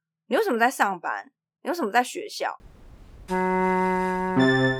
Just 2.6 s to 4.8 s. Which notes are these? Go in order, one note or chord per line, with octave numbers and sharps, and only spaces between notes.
F#3
C3 A6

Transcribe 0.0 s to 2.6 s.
你为什么在上班？你为什么在学校？